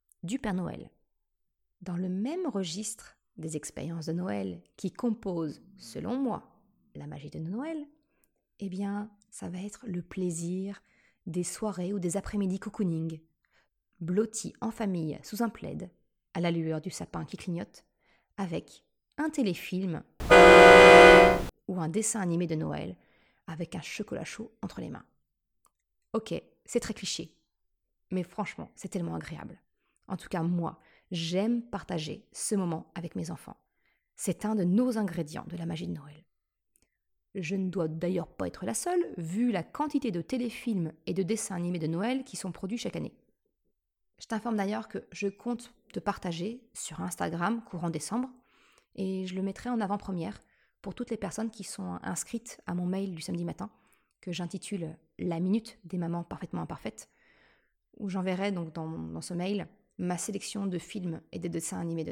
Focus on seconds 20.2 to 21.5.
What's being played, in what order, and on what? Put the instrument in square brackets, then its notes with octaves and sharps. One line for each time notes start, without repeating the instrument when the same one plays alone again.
[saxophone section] F3 F#3 D#4 F4 G4 B4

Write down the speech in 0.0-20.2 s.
du Père Noël. Dans le même registre des expériences de Noël qui composent, selon moi, la magie de Noël, eh bien, ça va être le plaisir des soirées ou des après-midi cocooning, blottis en famille sous un plaid, à la lueur du sapin qui clignote, avec un téléfilm